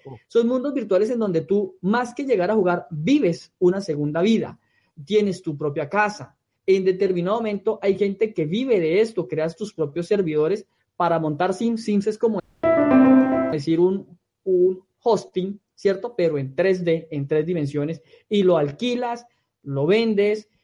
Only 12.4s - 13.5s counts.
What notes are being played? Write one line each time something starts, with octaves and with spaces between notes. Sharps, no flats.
E4
D4
C4
C4
E4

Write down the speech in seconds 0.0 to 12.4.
Oh. Son mundos virtuales en donde tú, más que llegar a jugar, vives una segunda vida. Tienes tu propia casa. En determinado momento hay gente que vive de esto, creas tus propios servidores para montar Sims. Sims es como